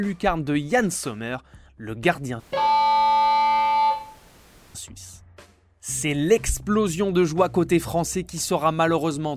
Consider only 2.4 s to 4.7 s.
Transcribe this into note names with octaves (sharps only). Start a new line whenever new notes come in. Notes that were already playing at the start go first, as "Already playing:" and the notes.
C#5 A5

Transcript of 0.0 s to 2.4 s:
lucarne de Yann Sommer, le gardien